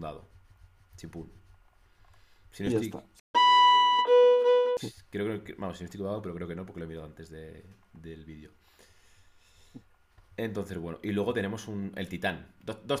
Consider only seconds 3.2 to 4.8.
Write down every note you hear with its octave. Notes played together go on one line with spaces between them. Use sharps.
B5
B4
B4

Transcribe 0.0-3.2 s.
dado. Chipun. Si no estoy,